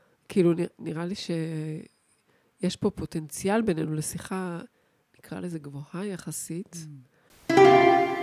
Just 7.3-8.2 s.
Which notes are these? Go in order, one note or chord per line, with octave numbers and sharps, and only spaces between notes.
E4
G4
F4